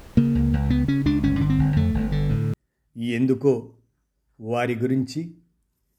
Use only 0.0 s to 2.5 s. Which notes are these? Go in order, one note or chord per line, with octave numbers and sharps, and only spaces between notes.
C#3 A#3
C#2
C#2
C#3 B3
C#3 C#4
C#2 D4
G1 C#4
D3
C4
G1
F2 A3
G1
D3
A2